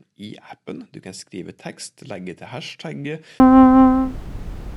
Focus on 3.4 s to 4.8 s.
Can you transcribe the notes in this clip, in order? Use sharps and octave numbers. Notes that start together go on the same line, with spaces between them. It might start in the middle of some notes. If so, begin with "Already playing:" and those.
Already playing: C4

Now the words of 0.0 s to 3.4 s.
i appen. Du kan skrive tekst, legge til hashtag,